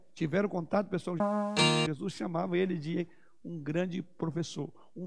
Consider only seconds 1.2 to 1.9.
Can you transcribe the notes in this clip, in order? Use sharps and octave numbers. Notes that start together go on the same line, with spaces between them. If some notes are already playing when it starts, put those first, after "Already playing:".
Already playing: G#3
D#3 A#3 F4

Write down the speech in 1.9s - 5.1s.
Jesus, chamavam ele de um grande professor, um